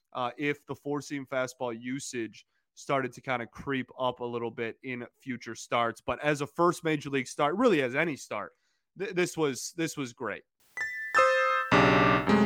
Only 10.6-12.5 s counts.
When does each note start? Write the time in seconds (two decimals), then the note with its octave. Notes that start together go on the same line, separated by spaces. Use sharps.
10.77 A6 B6
11.15 C5 D#6 E6 G6 A6
11.71 B1 C#3 D4 G4 D6
12.27 F#2 C3 G#3 A3